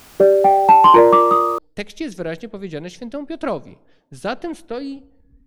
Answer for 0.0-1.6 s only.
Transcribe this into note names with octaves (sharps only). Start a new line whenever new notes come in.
G4 D5
G5
A5
C6
F4 A#4 D5 A#5
D6
D#6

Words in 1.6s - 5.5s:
tekście jest wyraźnie powiedziane świętemu Piotrowi. Za tym stoi